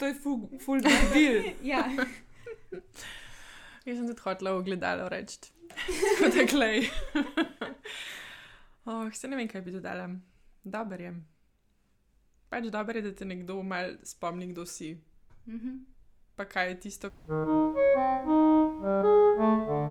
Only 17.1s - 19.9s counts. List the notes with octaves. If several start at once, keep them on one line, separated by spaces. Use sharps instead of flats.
D#3
D#4
C#5
C4
D#4
G3
G#4
A3
D3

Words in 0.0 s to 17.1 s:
to je full, full deal. ja. Jaz sem tudi hotel ogledalo reči, kot je klej. oh, se ne vem, kaj bi dodala. Dober je pač dobro je, da te nekdo malo spomni, kdo si. Mm -hmm. Pa kaj je tisto,